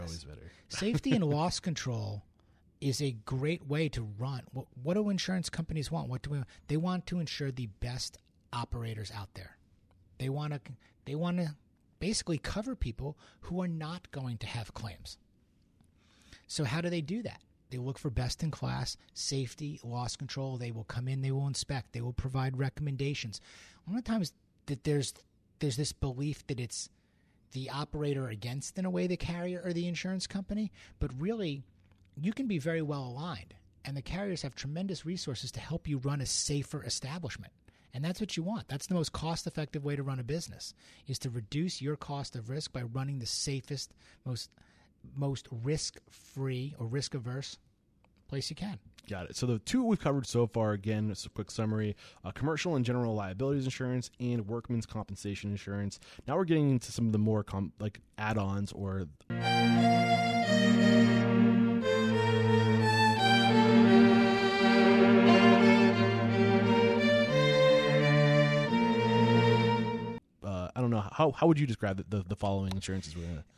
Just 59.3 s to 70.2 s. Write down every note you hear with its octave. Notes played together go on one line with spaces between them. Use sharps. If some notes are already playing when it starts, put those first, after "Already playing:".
Already playing: A#2 F3 A#3
G5
F5
A#2 G3 A#3 D#5
D#5
A2 A3 C5
A#4
A#4
A5
A#2 G3 A#3 G5
A4
G4
A#2 G3 A#3
F4
A4
A2 G3 A#3 F4
G4
A#4
D5
D3 A3 C5
D5
A#2 F3 A3 A#4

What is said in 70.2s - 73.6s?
uh, I don't know how how would you describe the the, the following insurances we're gonna.